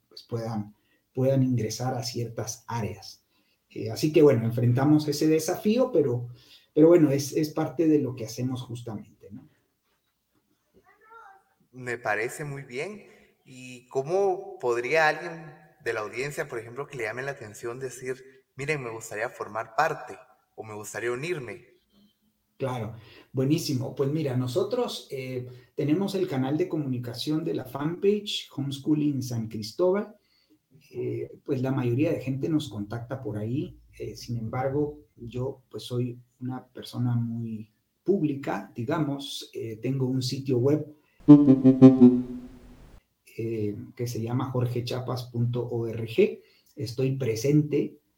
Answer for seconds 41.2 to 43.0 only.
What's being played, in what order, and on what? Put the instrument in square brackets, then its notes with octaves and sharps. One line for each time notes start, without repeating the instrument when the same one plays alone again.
[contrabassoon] D3
C3
C3
C3
B2